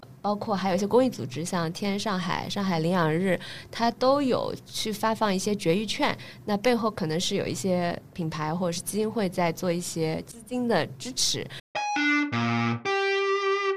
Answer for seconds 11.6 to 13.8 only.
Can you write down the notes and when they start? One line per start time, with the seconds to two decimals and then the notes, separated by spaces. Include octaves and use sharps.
11.76 G#5
11.96 D4
12.32 A#2
12.86 G4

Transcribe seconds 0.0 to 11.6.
包括还有一些公益组织，像天上海、上海领养日，它都有去发放一些绝育券。那背后可能是有一些品牌或者是基金会在做一些资金的支持。